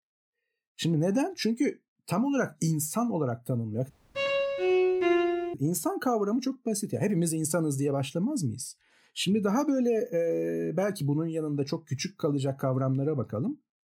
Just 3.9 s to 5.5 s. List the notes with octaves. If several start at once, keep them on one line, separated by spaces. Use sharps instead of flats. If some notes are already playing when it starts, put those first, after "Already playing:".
C#5
F#4
F4